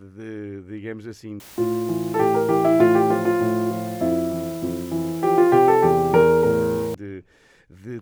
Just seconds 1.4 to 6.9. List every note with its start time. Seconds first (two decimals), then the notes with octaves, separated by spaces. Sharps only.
1.58 A2 F4
1.89 E3
2.14 A4
2.19 A2 G4
2.34 A#4
2.49 E3 G4
2.65 E4
2.79 A2 F4
2.95 G4
3.10 F3 F4
3.25 F4
3.40 A2
3.70 F3
4.01 F2 E4
4.32 E3
4.62 F2
4.91 E3
5.22 F3 G4
5.38 F4
5.52 C3 G4
5.68 A4
5.82 E2 G4
6.13 E2 A#4
6.43 A2 A#4
6.73 E3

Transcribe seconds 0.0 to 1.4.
de, digamos assim,